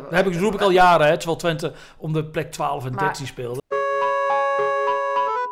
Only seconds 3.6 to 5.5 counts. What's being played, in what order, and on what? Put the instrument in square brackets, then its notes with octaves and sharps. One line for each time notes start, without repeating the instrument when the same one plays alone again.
[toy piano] G#4 [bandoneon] C#5
[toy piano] B5
G#5
G#4
B5
B5
[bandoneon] A4
B4